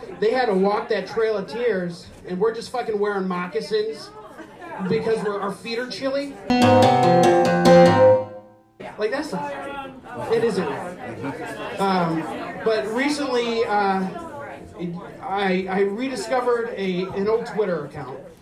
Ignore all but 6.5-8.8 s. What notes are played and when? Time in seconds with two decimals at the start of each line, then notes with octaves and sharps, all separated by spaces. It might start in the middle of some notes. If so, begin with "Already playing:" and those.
Already playing: B3
6.62 G#2
6.82 C3
7.03 F3
7.23 F2
7.45 F2
7.65 F3 C4
7.86 G#2